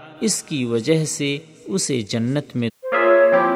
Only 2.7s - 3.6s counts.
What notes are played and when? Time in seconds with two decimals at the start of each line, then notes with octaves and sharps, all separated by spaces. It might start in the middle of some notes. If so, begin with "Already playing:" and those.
2.83 C5
2.92 A#3 F4 G#4 C#5 E5
3.32 F3 C4 E4 G4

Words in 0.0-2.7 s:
اس کی وجہ سے اسے جنت میں